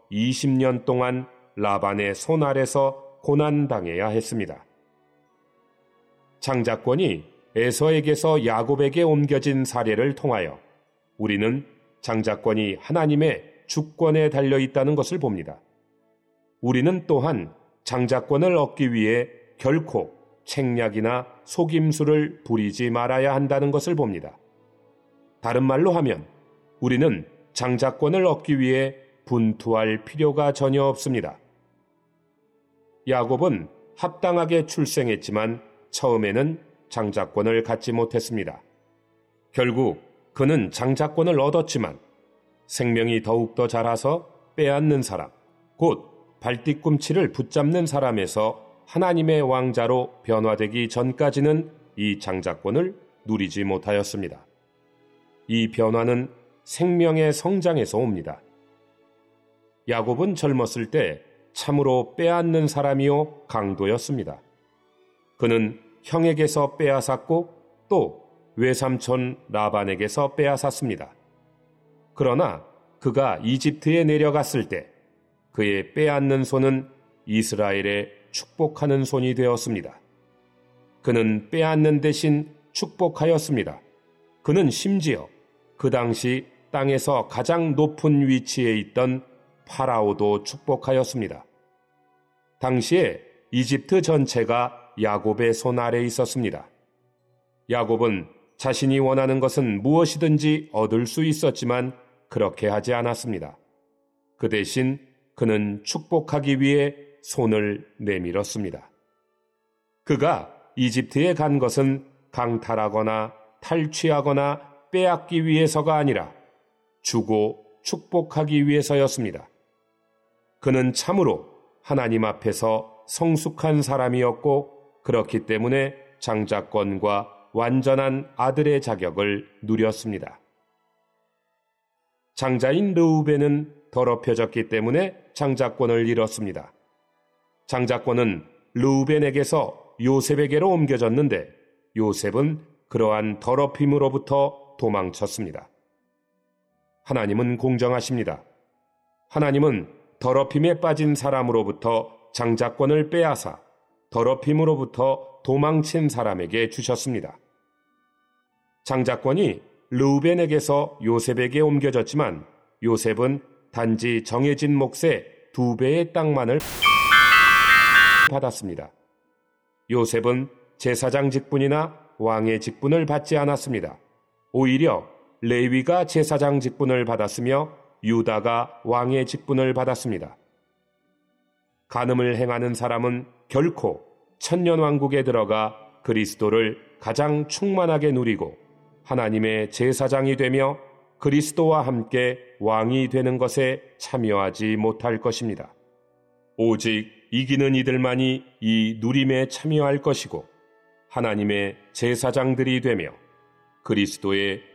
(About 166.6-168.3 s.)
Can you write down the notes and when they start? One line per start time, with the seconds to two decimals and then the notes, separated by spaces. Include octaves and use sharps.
166.82 C#6 D6 C#7 D7 G7
167.11 E6 F#6 G6 A6 C7 G7
167.32 D#6 E6 B6 E7 G7
167.46 C#6 E7
167.68 G6 A#6 C7
167.94 F#6 G6 A6 F7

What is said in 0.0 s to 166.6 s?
20년 동안 라반의 손 아래서 고난당해야 했습니다. 장자권이 에서에게서 야곱에게 옮겨진 사례를 통하여 우리는 장자권이 하나님의 주권에 달려 있다는 것을 봅니다. 우리는 또한 장자권을 얻기 위해 결코 책략이나 속임수를 부리지 말아야 한다는 것을 봅니다. 다른 말로 하면 우리는 장자권을 얻기 위해 분투할 필요가 전혀 없습니다. 야곱은 합당하게 출생했지만 처음에는 장자권을 갖지 못했습니다. 결국 그는 장자권을 얻었지만 생명이 더욱더 자라서 빼앗는 사람, 곧 발뒤꿈치를 붙잡는 사람에서 하나님의 왕자로 변화되기 전까지는 이 장자권을 누리지 못하였습니다. 이 변화는 생명의 성장에서 옵니다. 야곱은 젊었을 때 참으로 빼앗는 사람이요 강도였습니다. 그는 형에게서 빼앗았고 또 외삼촌 라반에게서 빼앗았습니다. 그러나 그가 이집트에 내려갔을 때 그의 빼앗는 손은 이스라엘의 축복하는 손이 되었습니다. 그는 빼앗는 대신 축복하였습니다. 그는 심지어 그 당시 땅에서 가장 높은 위치에 있던 파라오도 축복하였습니다. 당시에 이집트 전체가 야곱의 손 아래 있었습니다. 야곱은 자신이 원하는 것은 무엇이든지 얻을 수 있었지만 그렇게 하지 않았습니다. 그 대신 그는 축복하기 위해 손을 내밀었습니다. 그가 이집트에 간 것은 강탈하거나 탈취하거나 빼앗기 위해서가 아니라 주고 축복하기 위해서였습니다. 그는 참으로 하나님 앞에서 성숙한 사람이었고 그렇기 때문에 장자권과 완전한 아들의 자격을 누렸습니다. 장자인 르우벤은 더럽혀졌기 때문에 장자권을 잃었습니다. 장자권은 르우벤에게서 요셉에게로 옮겨졌는데 요셉은 그러한 더럽힘으로부터 도망쳤습니다. 하나님은 공정하십니다. 하나님은 더럽힘에 빠진 사람으로부터 장자권을 빼앗아 더럽힘으로부터 도망친 사람에게 주셨습니다. 장자권이 르우벤에게서 요셉에게 옮겨졌지만 요셉은 단지 정해진 몫의 두 배의 땅만을